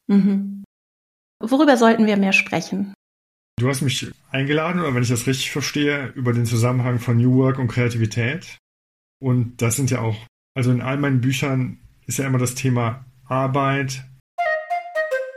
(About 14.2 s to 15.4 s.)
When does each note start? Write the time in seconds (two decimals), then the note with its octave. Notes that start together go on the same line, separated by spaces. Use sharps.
14.38 F5
14.46 D#5
14.70 F5
14.95 D#5
15.11 C5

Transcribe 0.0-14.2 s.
Mhm. Worüber sollten wir mehr sprechen? Du hast mich eingeladen, oder wenn ich das richtig verstehe, über den Zusammenhang von New Work und Kreativität. Und das sind ja auch, also in all meinen Büchern ist ja immer das Thema Arbeit